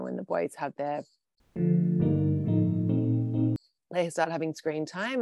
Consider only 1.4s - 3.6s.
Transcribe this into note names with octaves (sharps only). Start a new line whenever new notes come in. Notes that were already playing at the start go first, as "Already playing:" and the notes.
D3 F3 A3
G2 D3 G3 A#3 D#4
A2 F3 A3 D#4
A#2 A3 C4 D#4
A#2 A3 C4 D#4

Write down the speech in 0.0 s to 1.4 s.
when the boys have their,